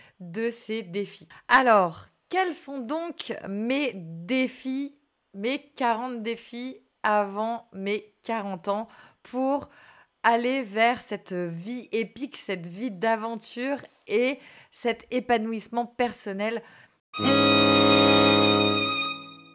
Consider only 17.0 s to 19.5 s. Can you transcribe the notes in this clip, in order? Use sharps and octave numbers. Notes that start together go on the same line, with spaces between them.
G#2 E3 C#4 D#6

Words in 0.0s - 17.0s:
de ces défis. Alors, quels sont donc mes défis, mes 40 défis avant mes 40 ans pour aller vers cette vie épique, cette vie d'aventure et cet épanouissement personnel.